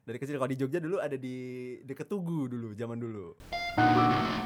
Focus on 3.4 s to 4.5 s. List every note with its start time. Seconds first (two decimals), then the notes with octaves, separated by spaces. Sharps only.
3.53 F5
3.78 A#2 D3 D#4 F#5
3.96 F#4 D6 E6
4.10 C#2 A2
4.21 A3 C4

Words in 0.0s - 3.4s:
dari kecil. Kalau di Jogja dulu ada di deket Tugu dulu, zaman dulu.